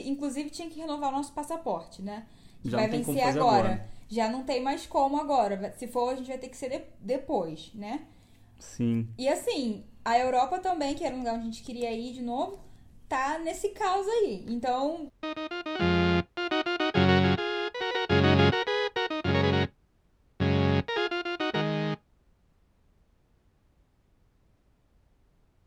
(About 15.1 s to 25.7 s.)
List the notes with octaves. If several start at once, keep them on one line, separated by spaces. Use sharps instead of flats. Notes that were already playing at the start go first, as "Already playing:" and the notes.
D#4
D#4
F4
D#4
F#4
F2 F3 G#3 F4
F4
D#4 F#4
F4
D#4 F#4
F#2 C#3 F#3 F4 G#4
F#4 A#4
F4 G#4
F4 G#4
B4
F#4 A#4
B4
F#4 A#4
F#2 C#3 G#3 F4 G#4
D#4 F#4
F4 G#4
F#4 A#4
G#4 B4
F#4 A#4
D#4
F#2 C#3 G#3 F4
A#4 C#5
G#4 B4
F#4 A#4
F#2 C#3 G#3
A#4
F4 G#4
F4
F4
D#4 F#4
D#3 G#3 F#4 A#4